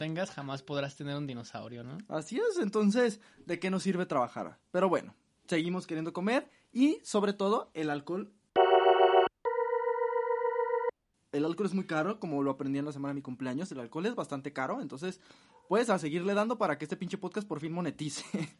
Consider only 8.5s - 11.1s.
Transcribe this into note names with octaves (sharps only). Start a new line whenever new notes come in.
F#4 G4 A#4 C#5 E5 F#5
A#4 B4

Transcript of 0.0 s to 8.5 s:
tengas, jamás podrás tener un dinosaurio, ¿no? Así es, entonces, ¿de qué nos sirve trabajar? Pero bueno, seguimos queriendo comer y sobre todo el alcohol.